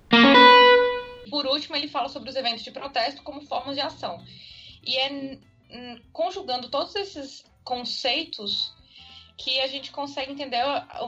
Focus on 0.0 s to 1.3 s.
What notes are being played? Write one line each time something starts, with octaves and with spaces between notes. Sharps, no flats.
A#3
C#4
B4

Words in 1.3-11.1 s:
por último, ele fala sobre os eventos de protesto como formas de ação. E é conjugando todos esses conceitos que a gente consegue entender o